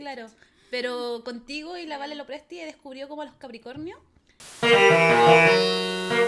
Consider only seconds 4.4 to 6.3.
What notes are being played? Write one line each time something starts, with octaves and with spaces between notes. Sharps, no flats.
A#3
G3
E3
A#2
E3
F#3
A#3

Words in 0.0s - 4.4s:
Claro, pero contigo y la Vale Lopresti he descubrido como a los Capricornio